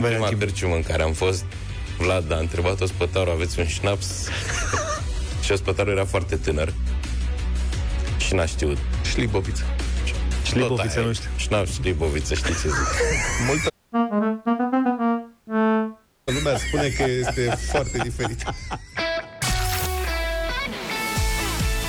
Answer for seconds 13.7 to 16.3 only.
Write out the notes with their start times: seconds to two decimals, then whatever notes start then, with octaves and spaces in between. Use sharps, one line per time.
13.94 A#3
14.11 G#3
14.21 A3
14.47 A#3
14.59 B3
14.72 C4
14.85 B3
14.98 A#3
15.50 A3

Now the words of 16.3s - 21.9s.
lume spune că este foarte diferit.